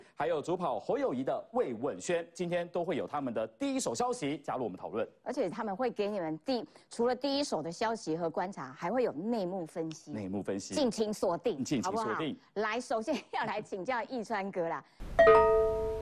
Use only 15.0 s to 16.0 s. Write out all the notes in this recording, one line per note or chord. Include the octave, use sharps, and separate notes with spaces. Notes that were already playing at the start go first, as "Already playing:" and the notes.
E5
A4
A#5